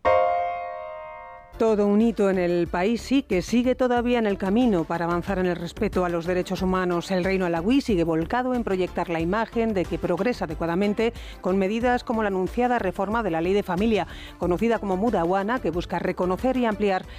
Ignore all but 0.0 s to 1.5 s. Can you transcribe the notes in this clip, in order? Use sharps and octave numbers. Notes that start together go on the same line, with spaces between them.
C5 D#5 F5 A#5 C#6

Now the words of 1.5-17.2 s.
Todo un hito en el país, sí, que sigue todavía en el camino para avanzar en el respeto a los derechos humanos. El reino alawí sigue volcado en proyectar la imagen de que progresa adecuadamente con medidas como la anunciada reforma de la ley de familia, conocida como Mudawana, que busca reconocer y ampliar